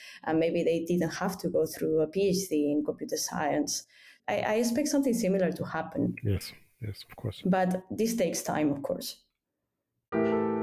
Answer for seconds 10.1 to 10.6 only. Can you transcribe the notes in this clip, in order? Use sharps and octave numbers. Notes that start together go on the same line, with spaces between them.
A2 E3 A3 G4 A#4
A4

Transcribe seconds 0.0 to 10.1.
and maybe they didn't have to go through a PhD in computer science I, I expect something similar to happen. Yes, yes, of course. But this takes time, of course.